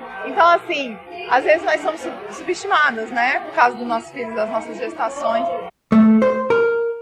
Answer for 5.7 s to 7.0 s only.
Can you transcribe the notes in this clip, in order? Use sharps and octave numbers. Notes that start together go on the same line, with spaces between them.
A3
C5
A#4